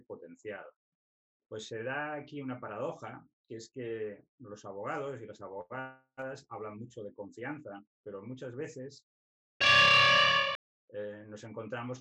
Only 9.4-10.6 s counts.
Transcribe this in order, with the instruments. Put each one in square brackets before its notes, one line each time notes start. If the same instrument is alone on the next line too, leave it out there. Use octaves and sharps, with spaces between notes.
[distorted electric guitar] C#5 D5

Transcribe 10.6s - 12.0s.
eh, nos encontramos